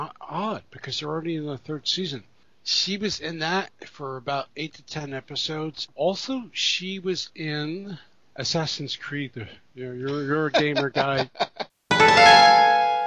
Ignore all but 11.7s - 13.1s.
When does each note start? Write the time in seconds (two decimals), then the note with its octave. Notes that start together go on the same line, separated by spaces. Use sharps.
11.91 B4
12.00 A4
12.08 A5
12.17 F5
12.26 G#5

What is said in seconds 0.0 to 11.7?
odd because they're already in the third season. She was in that for about eight to ten episodes. Also, she was in Assassin's Creed. You know, you're you're a gamer guy.